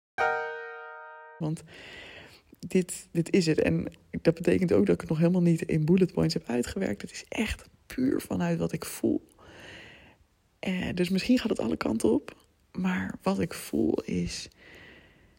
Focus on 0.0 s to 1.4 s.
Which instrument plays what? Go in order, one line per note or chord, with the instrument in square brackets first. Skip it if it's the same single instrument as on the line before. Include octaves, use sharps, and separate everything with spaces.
[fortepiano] A#4 D#5 F#5 G5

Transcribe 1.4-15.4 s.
Want dit, dit is het. En dat betekent ook dat ik het nog helemaal niet in bullet points heb uitgewerkt. Het is echt puur vanuit wat ik voel. Uh, dus misschien gaat het alle kanten op. Maar wat ik voel is.